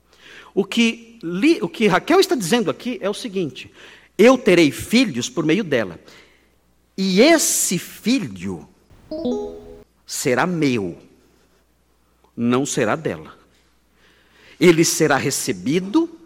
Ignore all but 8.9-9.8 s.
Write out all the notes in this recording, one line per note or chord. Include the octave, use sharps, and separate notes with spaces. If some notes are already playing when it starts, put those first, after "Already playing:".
D#4
E4
B3
G#4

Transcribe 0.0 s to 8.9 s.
O que, o que Raquel está dizendo aqui é o seguinte: eu terei filhos por meio dela, e esse filho